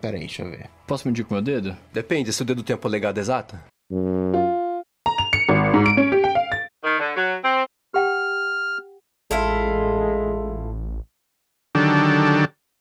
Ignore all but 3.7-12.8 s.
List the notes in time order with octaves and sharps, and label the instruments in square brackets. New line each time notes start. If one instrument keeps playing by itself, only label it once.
[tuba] F#2
[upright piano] F4
[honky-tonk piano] A#5
F7
C#7
G#1
G#2
D7
C#4
G4
G5
F5
A6
[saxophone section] D#3
D3
F#3
C4
[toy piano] G4 F#5 G5 [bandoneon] F6
[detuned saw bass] A1 [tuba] G#3 [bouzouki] E4 F4 A4
[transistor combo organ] D3 D#3 F#3 D4 G4 A4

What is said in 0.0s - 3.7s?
Peraí, deixa eu ver. Posso medir com meu dedo? Depende, se o dedo tem a polegada exata?